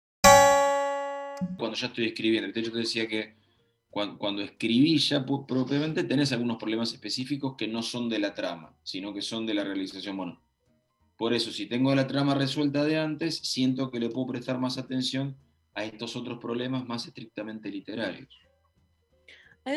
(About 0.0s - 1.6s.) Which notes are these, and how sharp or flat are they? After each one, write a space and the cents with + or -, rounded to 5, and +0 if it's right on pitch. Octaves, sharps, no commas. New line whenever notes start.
C#4 +20 G5 +0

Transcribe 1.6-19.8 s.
cuando ya estoy escribiendo. Hecho, te decía que cuando, escribí ya propiamente tenés algunos problemas específicos que no son de la trama, sino que son de la realización. Bueno, por eso, si tengo la trama resuelta de antes, siento que le puedo prestar más atención a estos otros problemas más estrictamente literarios. Hay